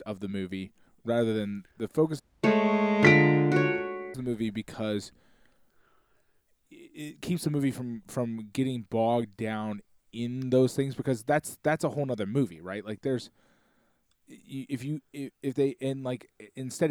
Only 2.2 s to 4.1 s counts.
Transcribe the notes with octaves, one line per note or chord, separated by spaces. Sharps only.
G#3 A3 C#5
D3 F4 A#5 B6 D7
F#4 C#5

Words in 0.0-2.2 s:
of the movie rather than the focus